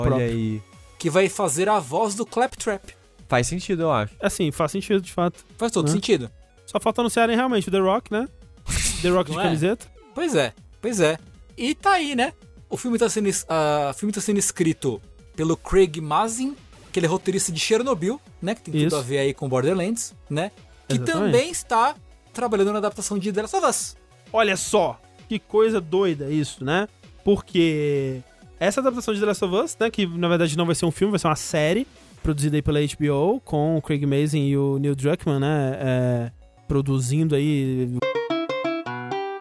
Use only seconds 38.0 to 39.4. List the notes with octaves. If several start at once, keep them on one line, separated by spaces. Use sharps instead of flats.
C5
A#4
E4
C5
E4
B2
G4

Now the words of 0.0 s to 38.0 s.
Olha próprio. aí. que vai fazer a voz do Claptrap. Faz sentido, eu acho. Assim, faz sentido de fato. Faz todo Né? sentido. Só falta anunciarem realmente o The Rock, né? The Rock de é? camiseta. Pois é, pois é. E tá aí, né? O filme tá sendo, o filme tá sendo escrito pelo Craig Mazin, que ele é roteirista de Chernobyl, né? Que tem Isso. tudo a ver aí com Borderlands, né? Que Exatamente. também está trabalhando na adaptação de The Last of Us. Olha só, que coisa doida isso, né? Porque essa adaptação de The Last of Us, né, que na verdade não vai ser um filme, vai ser uma série produzida aí pela HBO com o Craig Mazin e o Neil Druckmann, né, é, produzindo aí